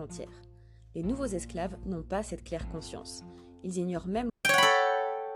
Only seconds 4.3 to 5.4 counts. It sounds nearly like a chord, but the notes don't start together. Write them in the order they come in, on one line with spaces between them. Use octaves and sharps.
G5 C#5 F#5 B5 A4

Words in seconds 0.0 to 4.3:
entière. Les nouveaux esclaves n'ont pas cette claire conscience. Ils ignorent même